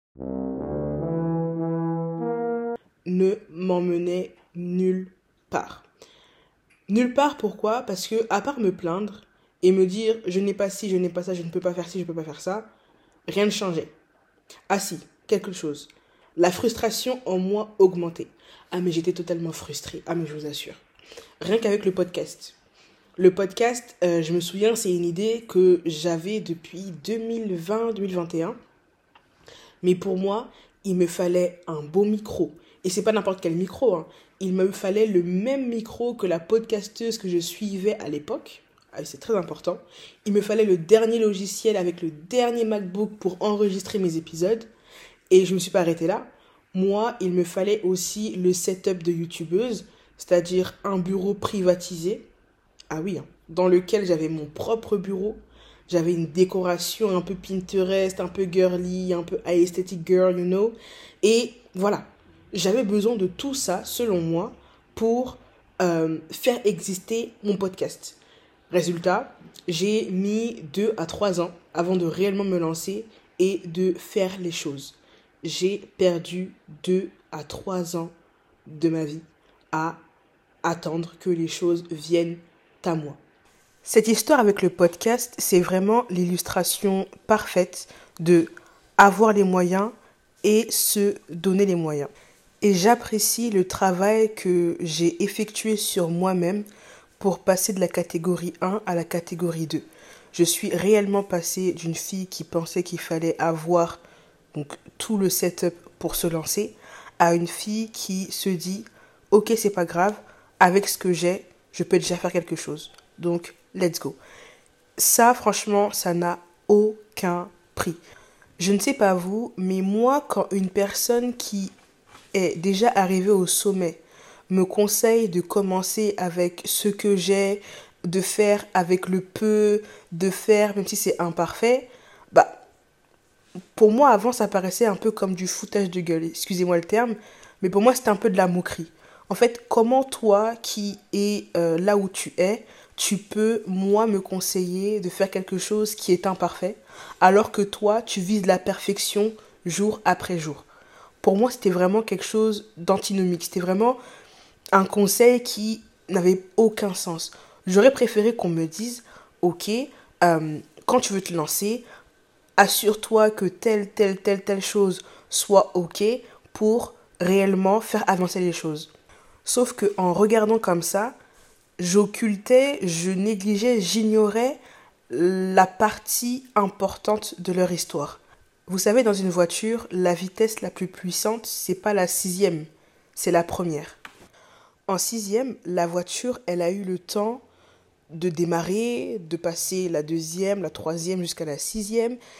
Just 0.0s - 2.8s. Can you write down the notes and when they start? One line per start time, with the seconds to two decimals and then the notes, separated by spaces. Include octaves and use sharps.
0.18 C2
0.57 D2
0.99 E3
1.57 E3
2.19 A#3